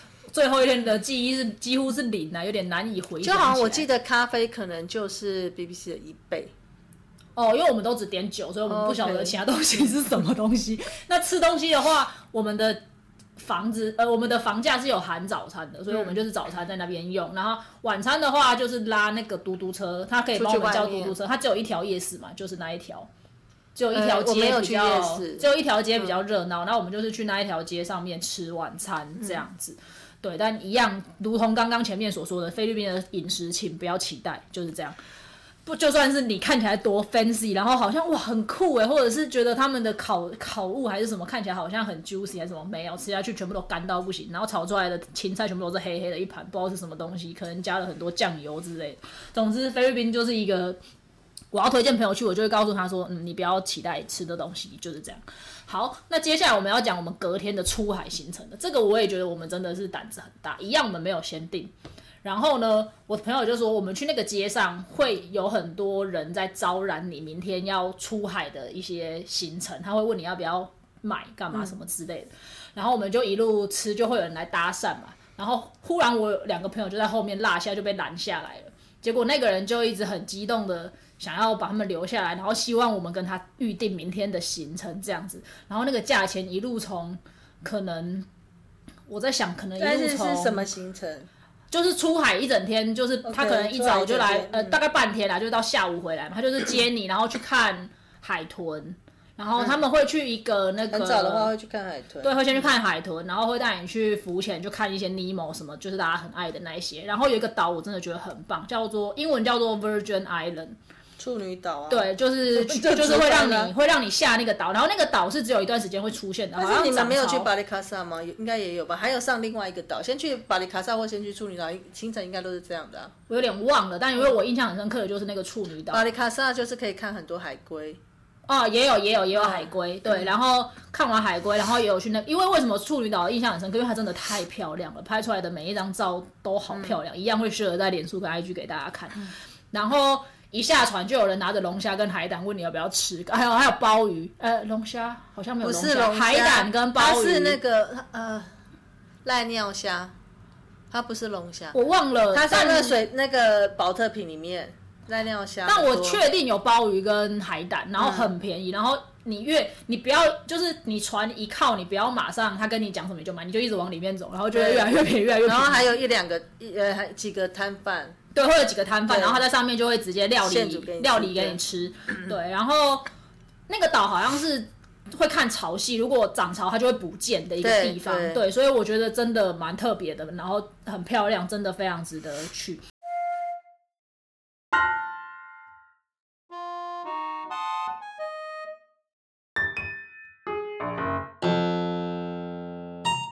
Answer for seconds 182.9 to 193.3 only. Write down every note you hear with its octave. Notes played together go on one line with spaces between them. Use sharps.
F5
A5 C6 F6 F#6 A#6
F4
D#4 F#4
F#5 A5 C6 D#6
G#5
D#5
A6
D#7
G#4
A#1
F#1
F2
A#5